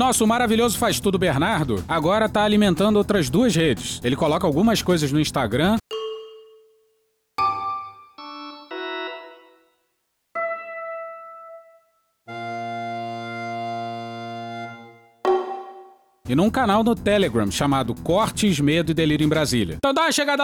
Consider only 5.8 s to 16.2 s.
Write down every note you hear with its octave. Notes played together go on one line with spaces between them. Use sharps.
A4 C#6
G5 A5 D6
D4 C#6 E6
E4 F#4 B4 E5 A#5
E5
A#2 F5
F#4 G5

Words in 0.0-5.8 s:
nosso maravilhoso faz tudo Bernardo agora tá alimentando outras duas redes. Ele coloca algumas coisas no Instagram